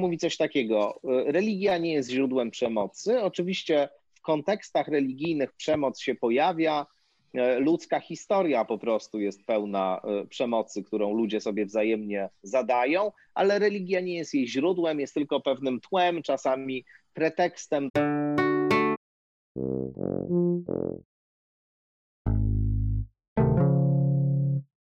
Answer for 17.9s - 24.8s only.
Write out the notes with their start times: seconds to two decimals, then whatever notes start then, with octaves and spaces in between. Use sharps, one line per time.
17.95 D3
18.38 F#4
18.71 A3
19.56 C2
19.97 F#1
20.28 F3
20.67 F1
22.26 G#1
23.37 D1 C3 D#3 A3
23.57 C#3 F3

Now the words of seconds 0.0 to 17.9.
mówi coś takiego: religia nie jest źródłem przemocy. Oczywiście w kontekstach religijnych przemoc się pojawia, ludzka historia po prostu jest pełna e, przemocy, którą ludzie sobie wzajemnie zadają, ale religia nie jest jej źródłem, jest tylko pewnym tłem, czasami pretekstem